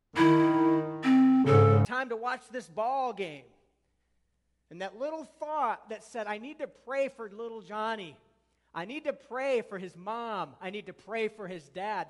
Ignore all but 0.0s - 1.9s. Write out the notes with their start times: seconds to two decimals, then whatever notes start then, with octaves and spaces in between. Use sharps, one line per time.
0.17 D#3 E4
1.04 C4
1.46 G#2 C#3 A4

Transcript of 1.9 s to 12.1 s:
time to watch this ball game. And that little thought that said, I need to pray for little Johnny. I need to pray for his mom. I need to pray for his dad.